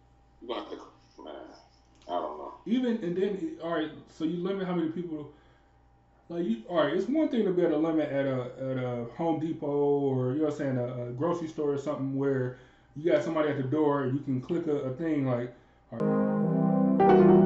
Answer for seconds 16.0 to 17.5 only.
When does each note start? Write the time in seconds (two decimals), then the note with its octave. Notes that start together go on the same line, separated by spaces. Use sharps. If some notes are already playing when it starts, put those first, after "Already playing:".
Already playing: D#3 G#3 C4
16.43 E3 G3 C4
17.00 E3 G3 A#3 G4
17.09 F#4
17.19 F4
17.28 F#4